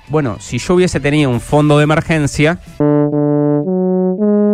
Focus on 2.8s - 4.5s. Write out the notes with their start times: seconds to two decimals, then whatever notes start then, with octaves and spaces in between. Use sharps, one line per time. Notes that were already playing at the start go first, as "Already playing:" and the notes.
Already playing: D3
3.13 D3
3.66 F#3
4.19 G#3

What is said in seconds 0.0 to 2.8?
Bueno, si yo hubiese tenido un fondo de emergencia,